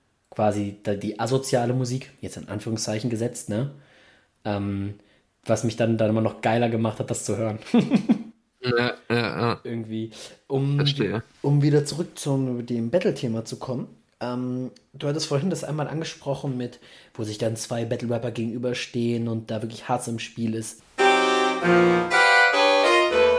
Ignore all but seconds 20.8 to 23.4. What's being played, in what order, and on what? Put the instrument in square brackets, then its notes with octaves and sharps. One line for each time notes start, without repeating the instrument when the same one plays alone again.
[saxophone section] F#3 C4 D#4 G4
E2 A#2 D#3 F3
G4 B4 C5 D5 F5 F#5
D4 G4 G#4 B4 C#5
F4 A#4 D#5
D#2 A3 B4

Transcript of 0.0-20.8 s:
quasi die asoziale Musik, jetzt in Anführungszeichen gesetzt, ne? Ähm, was mich dann, dann immer noch geiler gemacht hat, das zu hören. ja, ja, ja. Irgendwie. Um, um wieder zurück zum dem Battle-Thema zu kommen. Ähm, du hattest vorhin das einmal angesprochen mit, wo sich dann zwei Battle-Rapper gegenüberstehen und da wirklich Harz im Spiel ist.